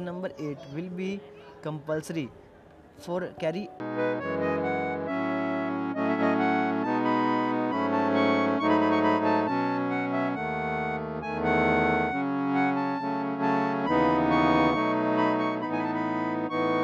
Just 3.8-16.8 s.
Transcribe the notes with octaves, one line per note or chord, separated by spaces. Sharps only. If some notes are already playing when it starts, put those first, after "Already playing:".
Already playing: B2 G#3 D#4
B4
F#2 E3 G#3 C#5
D#5
F#5
A2 F#3 C#4 E5
A2 F#3 A3 C#4 D#5
E5
D#5
F#5
B2 G#3 B3 D#4 A5
B5
G#2 F#3 A3 C#4 B5
A5
C#6
G#2 F#3 A3 D#4 C#6
B5
B5
C#6
B5
A5
B2 F#3 C#4 A5
F#5
E5
D#2 D#3 A3 F#5
E2 D#3 A3 G#5
F#5
C#3 F#3 C#4
F#5
A5
C#3 F#3 A3 C#4
A5
D#2 C#3 E3 B3 D#4 B5
C#6
B2 F#3 A3 D#4
B5
C#6
A2 E3 B3 D#4 B5
G#5
B5
A5
B5
A2 E3 B3 D#4 C#6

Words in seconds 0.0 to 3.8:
number 8 will be compulsory for carry